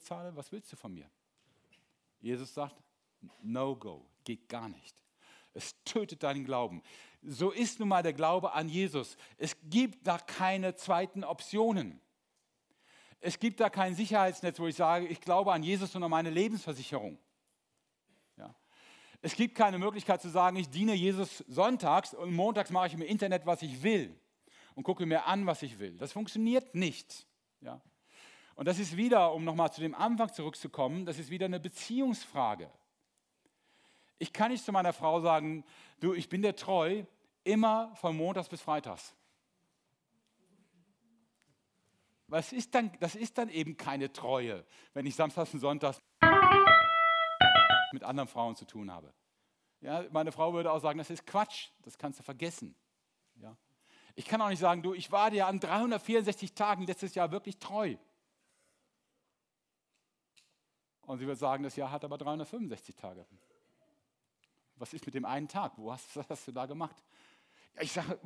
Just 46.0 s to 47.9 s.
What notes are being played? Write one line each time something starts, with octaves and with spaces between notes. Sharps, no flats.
E4
G4
F#4
G4
E5
E5
F#5
E5
F#5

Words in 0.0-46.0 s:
zahle, was willst du von mir? Jesus sagt, no go, geht gar nicht. Es tötet deinen Glauben. So ist nun mal der Glaube an Jesus. Es gibt da keine zweiten Optionen. Es gibt da kein Sicherheitsnetz, wo ich sage, ich glaube an Jesus und an meine Lebensversicherung. Ja. Es gibt keine Möglichkeit zu sagen, ich diene Jesus sonntags und montags mache ich im Internet, was ich will und gucke mir an, was ich will. Das funktioniert nicht. Ja. Und das ist wieder, um nochmal zu dem Anfang zurückzukommen, das ist wieder eine Beziehungsfrage. Ich kann nicht zu meiner Frau sagen, du, ich bin dir treu, immer von Montags bis Freitags. Was ist dann, das ist dann eben keine Treue, wenn ich samstags und sonntags